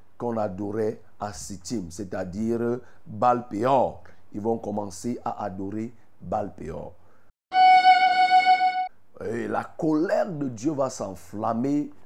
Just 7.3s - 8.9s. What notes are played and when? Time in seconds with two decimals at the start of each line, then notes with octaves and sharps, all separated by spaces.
7.54 F#5
8.10 F#5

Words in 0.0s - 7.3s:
qu'on adorait à Sittim, c'est-à-dire Balpéor. Ils vont commencer à adorer Balpéor.